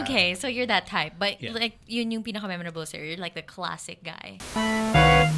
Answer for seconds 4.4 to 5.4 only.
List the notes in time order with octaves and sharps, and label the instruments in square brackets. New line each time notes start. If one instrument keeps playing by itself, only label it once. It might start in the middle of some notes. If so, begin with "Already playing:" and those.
[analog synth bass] A3 [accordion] B5
[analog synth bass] C2 [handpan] D#3 [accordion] B4 C#5 F#5 [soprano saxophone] F5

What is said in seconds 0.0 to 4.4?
Okay, so you're that type. But Yeah. like yun yung pinaka-memorable sir. You're like the classic guy.